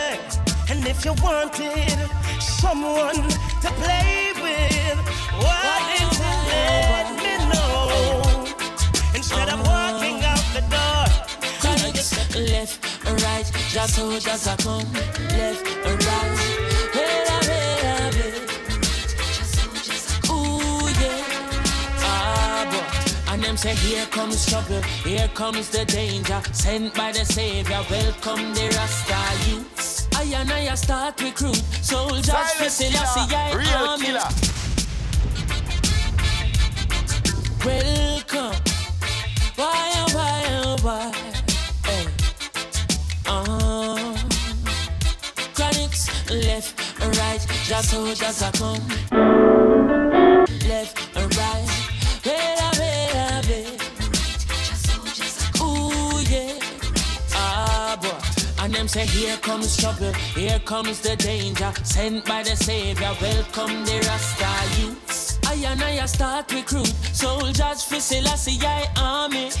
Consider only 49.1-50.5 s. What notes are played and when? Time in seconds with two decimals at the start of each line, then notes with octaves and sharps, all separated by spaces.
49.12 B2 A3 D4
49.70 C#3
49.89 D4
50.12 C#3 F4 F#4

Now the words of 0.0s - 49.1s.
and if you wanted someone to play with, why just so just a come, left, right, hela, hela, hela. Ooh yeah, ah boy. And them say here comes trouble, here comes the danger, sent by the Savior. Welcome the Rasta youths. I and I start recruit soldiers for Selassie I Real army. killer. Welcome. Why, oh, why, oh, why? Hey. Uh, chronics, left, and right, just so just a come,